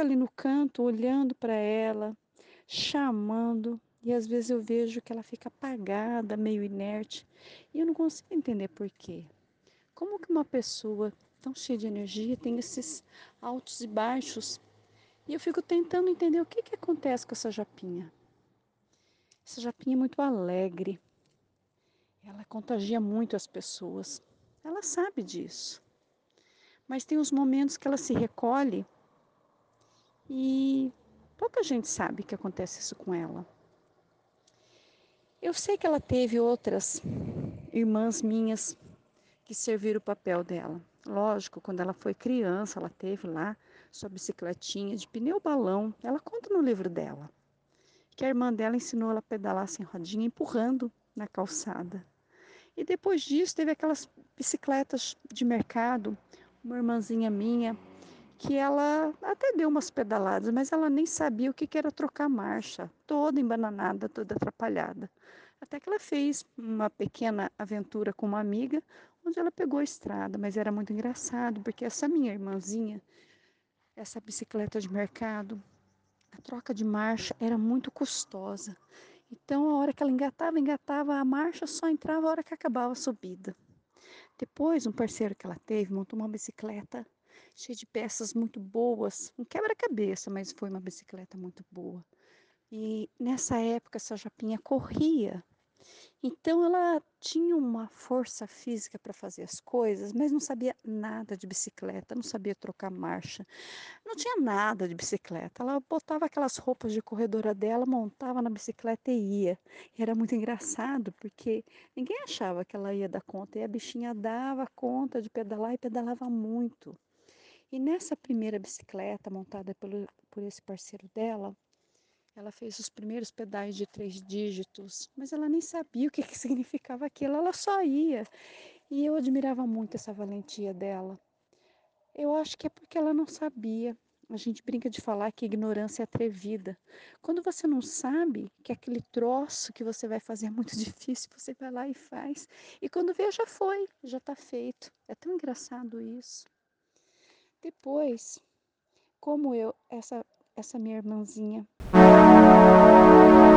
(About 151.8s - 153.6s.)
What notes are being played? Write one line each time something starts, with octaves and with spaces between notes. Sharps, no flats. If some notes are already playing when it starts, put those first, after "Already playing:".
F#3 A3 D#4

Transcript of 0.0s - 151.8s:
ali no canto, olhando para ela, chamando, e às vezes eu vejo que ela fica apagada, meio inerte, e eu não consigo entender por quê. Como que uma pessoa tão cheia de energia tem esses altos e baixos? E eu fico tentando entender o que, que acontece com essa japinha. Essa japinha é muito alegre. Ela contagia muito as pessoas. Ela sabe disso. Mas tem os momentos que ela se recolhe e pouca gente sabe que acontece isso com ela. Eu sei que ela teve outras irmãs minhas que serviram o papel dela. Lógico, quando ela foi criança, ela teve lá sua bicicletinha de pneu balão. Ela conta no livro dela que a irmã dela ensinou ela a pedalar sem rodinha, empurrando na calçada. E depois disso, teve aquelas bicicletas de mercado, uma irmãzinha minha, que ela até deu umas pedaladas, mas ela nem sabia o que era trocar marcha, toda embananada, toda atrapalhada. Até que ela fez uma pequena aventura com uma amiga, onde ela pegou a estrada, mas era muito engraçado, porque essa minha irmãzinha, essa bicicleta de mercado, a troca de marcha era muito custosa. Então, a hora que ela engatava, engatava, a marcha só entrava a hora que acabava a subida. Depois, um parceiro que ela teve montou uma bicicleta cheia de peças muito boas, um quebra-cabeça, mas foi uma bicicleta muito boa. E nessa época, essa japinha corria então ela tinha uma força física para fazer as coisas, mas não sabia nada de bicicleta, não sabia trocar marcha, não tinha nada de bicicleta. Ela botava aquelas roupas de corredora dela, montava na bicicleta e ia. E era muito engraçado, porque ninguém achava que ela ia dar conta, e a bichinha dava conta de pedalar e pedalava muito. E nessa primeira bicicleta montada pelo, por esse parceiro dela, ela fez os primeiros pedais de três dígitos, mas ela nem sabia o que, que significava aquilo, ela só ia. E eu admirava muito essa valentia dela. Eu acho que é porque ela não sabia. A gente brinca de falar que ignorância é atrevida. Quando você não sabe que aquele troço que você vai fazer é muito difícil, você vai lá e faz. E quando vê, já foi, já está feito. É tão engraçado isso. Depois, como eu, essa, essa minha irmãzinha